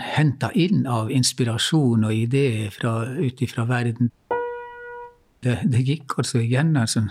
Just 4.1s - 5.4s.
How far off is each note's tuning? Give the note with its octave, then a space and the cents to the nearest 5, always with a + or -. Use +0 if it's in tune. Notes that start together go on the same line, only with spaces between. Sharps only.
B4 -45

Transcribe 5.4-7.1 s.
det, det, gikk altså gjennom en sånn